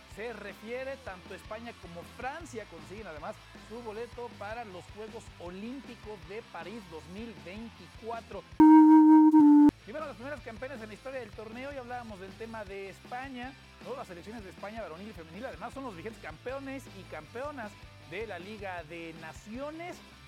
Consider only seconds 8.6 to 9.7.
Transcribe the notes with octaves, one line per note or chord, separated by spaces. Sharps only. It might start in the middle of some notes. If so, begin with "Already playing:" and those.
Already playing: D#4
D#4
D4